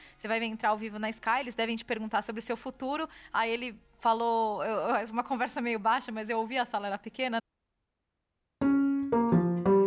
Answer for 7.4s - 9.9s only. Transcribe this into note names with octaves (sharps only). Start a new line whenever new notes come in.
C#4
A#3
F3
G3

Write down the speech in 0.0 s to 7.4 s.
Você vai entrar ao vivo na Sky, eles devem te perguntar sobre o seu futuro. Aí ele falou, eu- uma conversa meio baixa, mas eu ouvi, a sala era pequena,